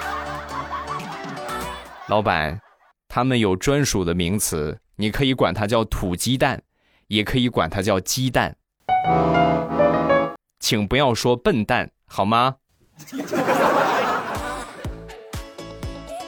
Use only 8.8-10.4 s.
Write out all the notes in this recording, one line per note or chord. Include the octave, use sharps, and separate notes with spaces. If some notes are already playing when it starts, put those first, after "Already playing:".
F#5
D#2 C#3 E3 F#5
F5
D#2 C#3 E3
D5
D#5
C#5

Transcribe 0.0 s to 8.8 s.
老板，他们有专属的名词，你可以管它叫土鸡蛋，也可以管它叫鸡蛋。